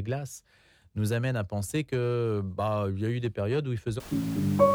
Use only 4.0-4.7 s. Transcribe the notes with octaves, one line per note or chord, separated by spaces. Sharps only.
A1
G2 D3
C#5 C#6